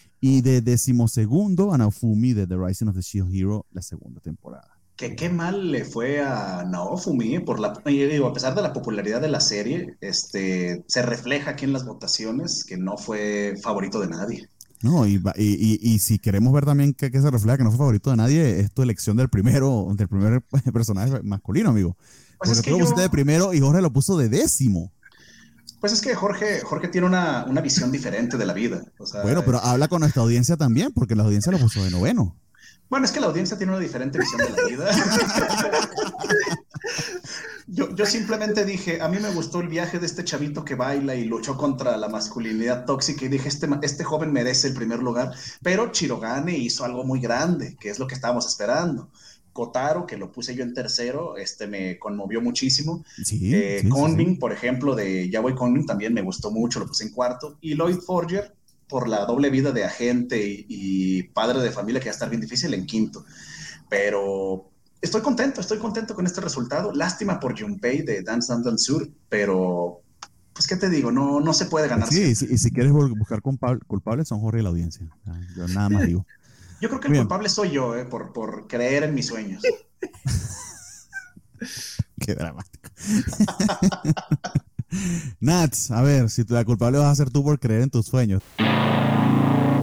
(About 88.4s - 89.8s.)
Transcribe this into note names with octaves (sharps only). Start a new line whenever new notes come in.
A2 C#3